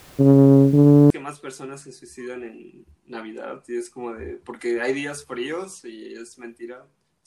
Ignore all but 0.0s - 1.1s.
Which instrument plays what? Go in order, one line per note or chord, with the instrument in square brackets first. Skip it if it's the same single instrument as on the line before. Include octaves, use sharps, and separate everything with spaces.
[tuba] C#3
D3